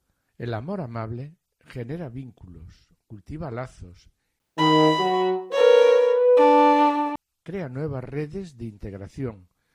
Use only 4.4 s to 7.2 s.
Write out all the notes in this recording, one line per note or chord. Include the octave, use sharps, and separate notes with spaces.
D#3 B5
F#3 F#4
A#4 B4 C#5
D4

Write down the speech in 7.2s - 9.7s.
crea nuevas redes de integración,